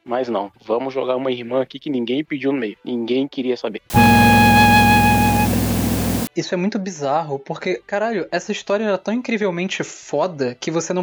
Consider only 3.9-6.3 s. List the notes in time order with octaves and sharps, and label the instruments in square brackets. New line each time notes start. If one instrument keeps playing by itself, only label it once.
[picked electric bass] B1 G#2 A#3 [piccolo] G#5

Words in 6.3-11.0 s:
Isso é muito bizarro, porque, caralho, essa história era tão incrivelmente foda que você não